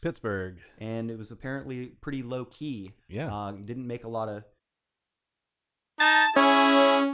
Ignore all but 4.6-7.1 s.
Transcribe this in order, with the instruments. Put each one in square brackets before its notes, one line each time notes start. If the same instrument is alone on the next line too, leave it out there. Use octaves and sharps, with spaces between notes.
[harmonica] D#4 [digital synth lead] A5
[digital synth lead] C#4 [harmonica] E4 G#4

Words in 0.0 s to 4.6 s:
Pittsburgh. and it was apparently pretty low key. Yeah. uh, didn't make a lot of